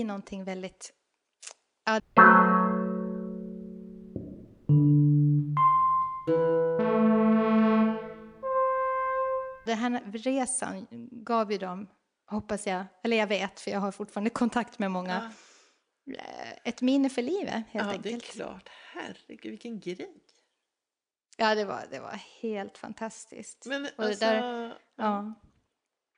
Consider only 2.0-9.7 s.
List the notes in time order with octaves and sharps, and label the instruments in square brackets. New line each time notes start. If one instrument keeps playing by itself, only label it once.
[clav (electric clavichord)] F#3 A3 B4 C5
[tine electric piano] D3
C6
[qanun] E3
[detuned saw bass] A3
[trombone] C5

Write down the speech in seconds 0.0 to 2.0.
någonting väldigt, ja